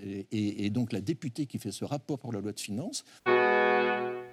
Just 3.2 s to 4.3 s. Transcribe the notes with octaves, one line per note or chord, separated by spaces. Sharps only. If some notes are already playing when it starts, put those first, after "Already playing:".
B2 G#3 F#4